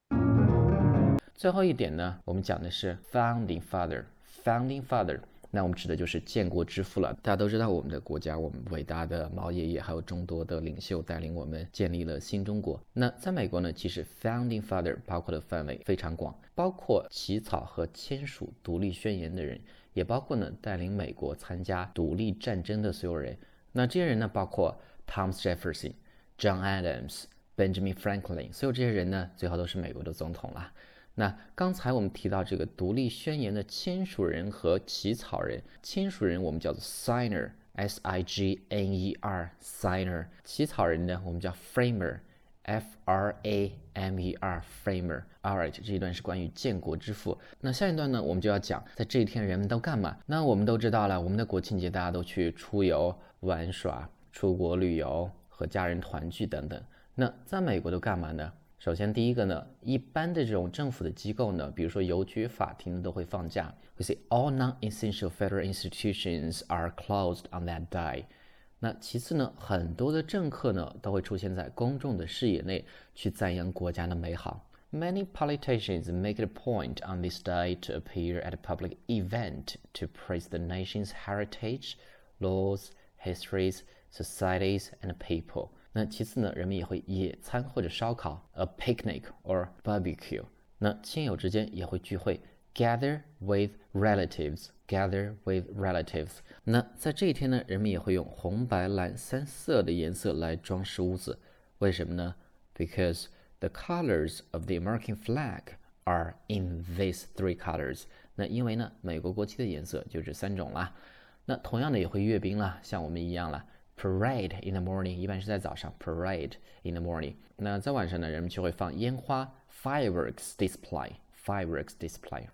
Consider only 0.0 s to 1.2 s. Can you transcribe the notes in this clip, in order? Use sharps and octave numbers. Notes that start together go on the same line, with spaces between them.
F2 A2 A#3 C#4
E1 G2 B2 G#3
D#2 A#2 D#3
F3 G3
F#2 A#2 D3
F1 E2 G#2 C#3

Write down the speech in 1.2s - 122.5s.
最后一点呢，我们讲的是 Founding Father，Founding Father。那我们指的就是建国之父了。大家都知道，我们的国家，我们伟大的毛爷爷，还有众多的领袖带领我们建立了新中国。那在美国呢，其实 founding father 包括的范围非常广，包括起草和签署独立宣言的人，也包括呢带领美国参加独立战争的所有人。那这些人呢，包括 Thomas Jefferson、John Adams、Benjamin Franklin，所有这些人呢，最后都是美国的总统了。那刚才我们提到这个独立宣言的签署人和起草人，签署人我们叫做 signer，s i g n e r，signer。起草人呢，我们叫 framer，f r a m e r，framer。Alright，这一段是关于建国之父。那下一段呢，我们就要讲在这一天人们都干嘛？那我们都知道了，我们的国庆节大家都去出游玩耍、出国旅游和家人团聚等等。那在美国都干嘛呢？首先，第一个呢，一般的这种政府的机构呢，比如说邮局、法庭都会放假。We say all non-essential federal institutions are closed on that day。那其次呢，很多的政客呢都会出现在公众的视野内，去赞扬国家的美好。Many politicians make it a point on this day to appear at a public event to praise the nation's heritage, laws, histories, societies, and people. 那其次呢，人们也会野餐或者烧烤，a picnic or barbecue。那亲友之间也会聚会，gather with relatives，gather with relatives。那在这一天呢，人们也会用红、白、蓝三色的颜色来装饰屋子，为什么呢？Because the colors of the American flag are in these three colors。那因为呢，美国国旗的颜色就这三种啦。那同样的也会阅兵啦，像我们一样啦。Parade in the morning，一般是在早上。Parade in the morning，那在晚上呢，人们就会放烟花，fireworks display，fireworks display。